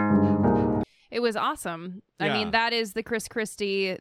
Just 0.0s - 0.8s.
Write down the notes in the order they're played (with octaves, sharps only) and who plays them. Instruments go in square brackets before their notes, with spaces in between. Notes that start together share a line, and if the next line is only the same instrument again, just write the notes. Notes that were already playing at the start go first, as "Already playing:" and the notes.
Already playing: [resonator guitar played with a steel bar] G#2
[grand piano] G2 D3 G#3
C2 A#2 G#3 D#4 A#4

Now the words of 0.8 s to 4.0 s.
It was awesome. I mean, that is the Chris Christie